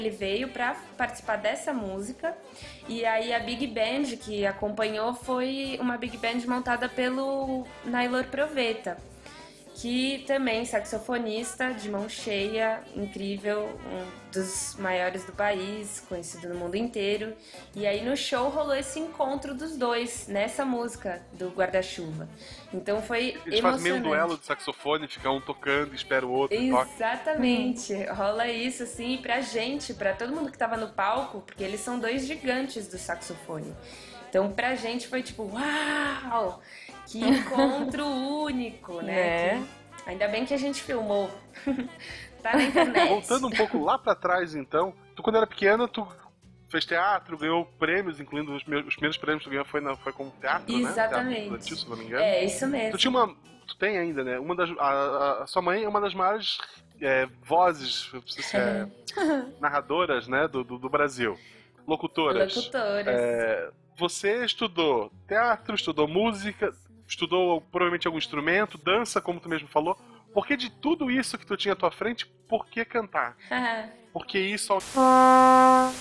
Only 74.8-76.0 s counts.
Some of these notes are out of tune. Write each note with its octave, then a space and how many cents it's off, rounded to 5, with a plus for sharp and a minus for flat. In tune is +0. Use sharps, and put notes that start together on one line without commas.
C4 -25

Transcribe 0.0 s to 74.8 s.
ele veio pra participar dessa música. E aí a Big Band que acompanhou foi uma Big Band montada pelo Nailor Proveta que também saxofonista de mão cheia, incrível, um dos maiores do país, conhecido no mundo inteiro. E aí no show rolou esse encontro dos dois nessa música do guarda-chuva. Então foi Eles fazem meio um duelo de saxofone, fica um tocando, espera o outro, toca. Exatamente, rola isso assim, e pra gente, pra todo mundo que tava no palco, porque eles são dois gigantes do saxofone. Então pra gente foi tipo, uau! Que encontro único, né? É. Que- ainda bem que a gente filmou. tá na internet. Voltando um pouco lá pra trás, então, tu quando era pequena, tu fez teatro, ganhou prêmios, incluindo os, meus, os primeiros prêmios que tu ganhou foi, na, foi com teatro, né? Exatamente. Teatro infantil, se não me engano. É, isso mesmo. Tu tinha uma. Tu tem ainda, né? Uma das. A, a- a sua mãe é uma das maiores é, vozes, é, narradoras, né? Do, do, do Brasil. Locutoras. Locutoras. É, você estudou teatro, estudou música, estudou provavelmente algum instrumento, dança, como tu mesmo falou. Por que de tudo isso que tu tinha à tua frente, por que cantar? Por que isso ao